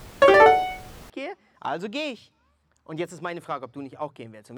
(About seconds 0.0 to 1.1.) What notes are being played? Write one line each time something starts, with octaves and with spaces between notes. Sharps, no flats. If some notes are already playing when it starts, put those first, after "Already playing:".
C#5
G4
D5
A4
F#5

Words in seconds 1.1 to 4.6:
gehe, also gehe ich. Und jetzt ist meine Frage, ob du nicht auch gehen willst. Und